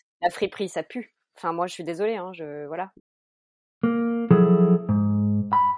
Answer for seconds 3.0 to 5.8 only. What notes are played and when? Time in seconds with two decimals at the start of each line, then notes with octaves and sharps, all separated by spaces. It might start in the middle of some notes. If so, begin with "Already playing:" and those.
3.83 A#3
4.31 F3 F#3 E4 G#4 A4
4.89 G#2
5.53 B5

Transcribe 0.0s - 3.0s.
la friperie, ça pue. Enfin, moi, je suis désolée, hein, je, voilà.